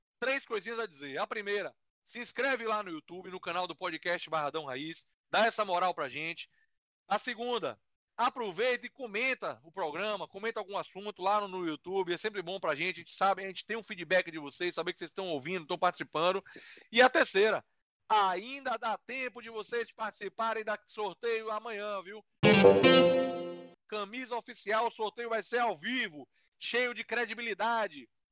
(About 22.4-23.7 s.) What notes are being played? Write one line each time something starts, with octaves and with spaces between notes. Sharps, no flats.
F2 G#3
G3
G2
F3 C4